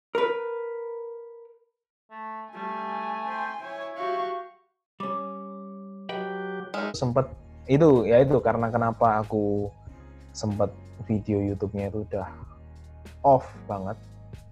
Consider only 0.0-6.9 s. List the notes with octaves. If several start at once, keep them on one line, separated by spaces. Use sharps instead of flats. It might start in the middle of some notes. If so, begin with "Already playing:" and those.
A#4 B4
A3
G3 A3 G#5
C5 G5
E4 C#5
F#4 G4 F5 C#6
G3 C#4 C#5 D6
F#3 G4 B4 D#5 G5
G#3 D#4 E5 F6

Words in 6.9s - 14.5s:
sempet itu ya itu karena kenapa aku sempet video YouTube-nya itu udah off banget